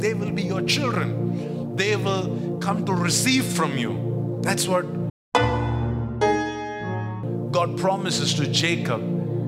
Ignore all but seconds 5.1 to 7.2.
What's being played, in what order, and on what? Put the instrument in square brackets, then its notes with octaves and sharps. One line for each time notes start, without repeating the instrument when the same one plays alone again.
[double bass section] D2 A#2 [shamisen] D4 B4
[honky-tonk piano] D#4 G#4
[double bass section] A2 F#3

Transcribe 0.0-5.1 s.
They will be your children. They will come to receive from you. That's what